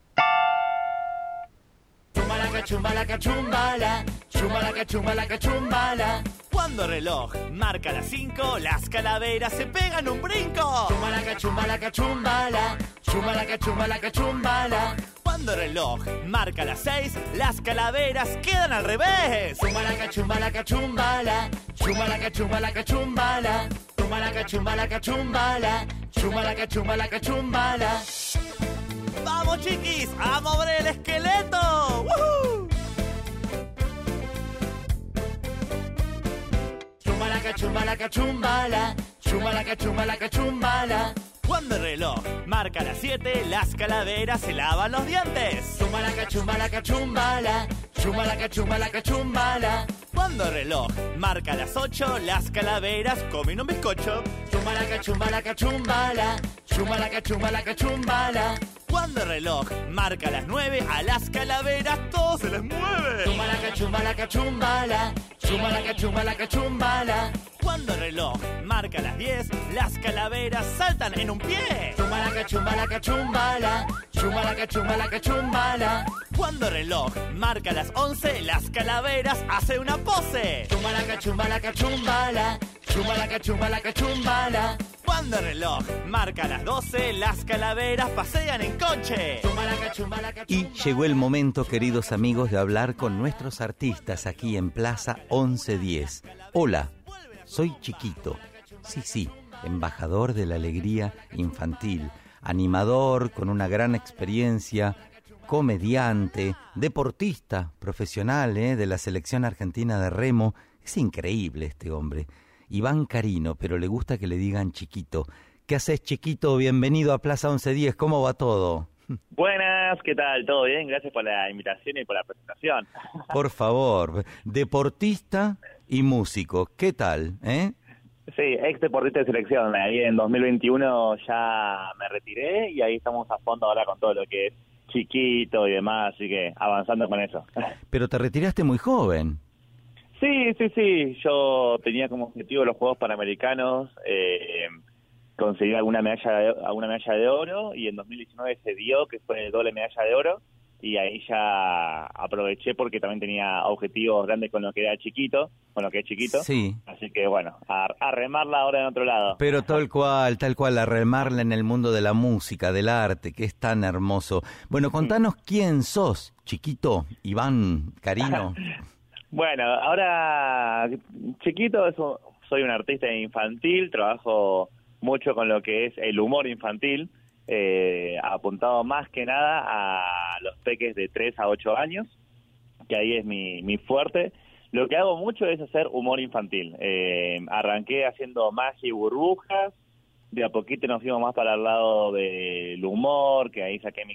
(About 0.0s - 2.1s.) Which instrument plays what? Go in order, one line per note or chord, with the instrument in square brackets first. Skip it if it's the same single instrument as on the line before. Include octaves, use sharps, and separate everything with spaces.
[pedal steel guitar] F5 F#5 A5 D6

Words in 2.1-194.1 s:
Chumbalaca, chumbalaca, chumbala. Chumbalaca, chumbalaca, chumbala. Cuando el reloj marca las cinco, las calaveras se pegan un brinco. Chumbala. Chumbalaca, chumbalaca, chumbala. Cuando el reloj marca las seis, las calaveras quedan al revés. Chumbala. Chumbalaca, chumbalaca, chumbala. Chumbalaca, chumbalaca, chumbala. Chumbalaca, chumbalaca, chumbala. ¡Vamos, chiquis! ¡A mover el esqueleto! ¡Woohoo! Chumbala. Chumbalaca, chumbalaca, chumbala. Cuando el reloj marca las 7, las calaveras se lavan los dientes. Chumbala. Chumbalaca, chumbalaca, chumbala. Cuando el reloj marca las 8, las calaveras comen un bizcocho. Chumbalaca, chumbalaca, chumbala. Chumbalaca, chumbalaca, chumbala. Cuando el reloj marca las 9, a las calaveras todo se les mueve. Chumbalaca, chumbalaca, chumbala. Chumbalaca, chumbalaca, chumbala. Cuando el reloj marca las 10, las calaveras saltan en un pie. Chumbalaca, chumbalaca, chumbala. Chumbalaca, chumbalaca, chumbala. Cuando el reloj marca las 11, las calaveras hacen una pose. Chumbalaca, chumbalaca, chumbala. Chumbalaca, chumbalaca, chumbala. Cuando el reloj marca las 12, las calaveras pasean en coche. Chumbalaca, chumbalaca, Y llegó el momento, queridos amigos, de hablar con nuestros artistas aquí en Plaza 1110. Hola, soy Chiquito. Sí, sí, embajador de la alegría infantil, animador con una gran experiencia, comediante, deportista profesional ¿eh? de la selección argentina de remo. Es increíble este hombre. Iván Carino, pero le gusta que le digan Chiquito. ¿Qué haces, Chiquito? Bienvenido a Plaza 1110. ¿Cómo va todo? Buenas, ¿qué tal? ¿Todo bien? Gracias por la invitación y por la presentación. Por favor, deportista y músico, ¿qué tal? Eh? Sí, ex deportista de selección. Ahí en 2021 ya me retiré y ahí estamos a fondo ahora con todo lo que es chiquito y demás, así que avanzando con eso. Pero te retiraste muy joven. Sí, sí, sí. Yo tenía como objetivo los Juegos Panamericanos eh, conseguir alguna medalla, de, alguna medalla de oro y en 2019 se dio que fue doble medalla de oro y ahí ya aproveché porque también tenía objetivos grandes con lo que era chiquito, con lo que es chiquito. Sí. Así que bueno, a, a remarla ahora en otro lado. Pero tal cual, tal cual, a remarla en el mundo de la música, del arte, que es tan hermoso. Bueno, contanos quién sos, chiquito, Iván Carino. Bueno, ahora chiquito eso, soy un artista infantil, trabajo mucho con lo que es el humor infantil, eh, apuntado más que nada a los peques de 3 a 8 años, que ahí es mi, mi fuerte. Lo que hago mucho es hacer humor infantil. Eh, arranqué haciendo magia y burbujas, de a poquito nos fuimos más para el lado del humor, que ahí saqué mi